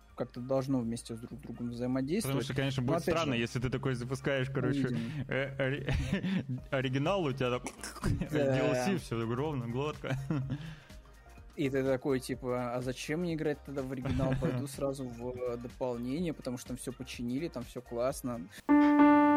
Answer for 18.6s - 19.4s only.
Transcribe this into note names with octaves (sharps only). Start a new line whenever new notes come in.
D4
D4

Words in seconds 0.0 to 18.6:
как-то должно вместе с друг другом взаимодействовать. Потому что, конечно, будет опять странно, же, если ты такой запускаешь, короче, э, ори- оригинал, у тебя там DLC, все ровно, гладко. И ты такой, типа, а зачем мне играть тогда в оригинал? Пойду сразу в э, дополнение, потому что там все починили, там все классно.